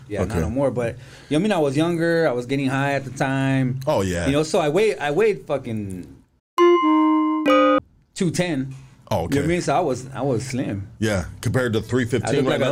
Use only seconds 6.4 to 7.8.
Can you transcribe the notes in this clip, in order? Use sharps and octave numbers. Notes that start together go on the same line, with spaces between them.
F4 C6
D#4
D4 C5 D#6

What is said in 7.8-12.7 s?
two ten. Oh, You know okay. what I mean? So I was. I was slim. Yeah, compared to three I look right like now.